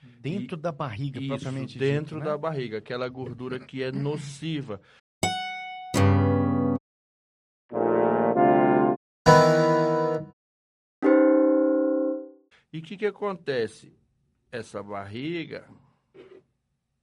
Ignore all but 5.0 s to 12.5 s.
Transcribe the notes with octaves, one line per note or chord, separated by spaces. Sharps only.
F#5
G2 C#3 B3
A#1 D#2 A#2 A3
D2 C3 G3 F4
D#3 E3 B3 E4
C#4 D#4 G4 B4 C5